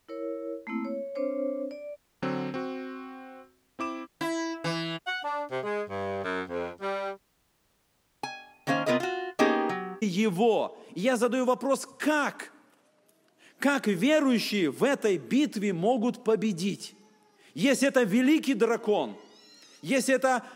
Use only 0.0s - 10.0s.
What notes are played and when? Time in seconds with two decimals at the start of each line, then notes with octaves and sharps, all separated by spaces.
0.08 E4 A#4 C#5
0.67 A3 A#3 C4 E4
0.85 C#5
1.15 C4 D4 C5 C#5
1.71 D5
2.22 D3 F#3 C4
2.54 C4 F#4
3.79 C4 E4 D6 E7
4.21 E4
4.64 E3
5.06 F#5
5.23 D4
5.50 C3
5.63 G#3
5.88 G2
6.23 F#2
6.48 F2
6.81 G3
8.23 G#5
8.67 D#3 A#3 C#4 C5 F5
8.86 C3 B3 F4 A#4 B4 D#5
9.00 F4 F#4
9.39 A#3 B3 C#4 D#4 G4 G#4
9.69 F#3